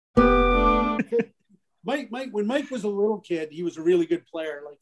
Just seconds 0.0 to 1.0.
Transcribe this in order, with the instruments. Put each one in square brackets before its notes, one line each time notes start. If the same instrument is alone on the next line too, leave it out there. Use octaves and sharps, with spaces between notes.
[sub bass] F1 [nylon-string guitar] B3 [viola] G4 [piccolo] D6
[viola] A3 D4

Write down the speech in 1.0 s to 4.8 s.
Mike, Mike, when Mike was a little kid, he was a really good player, like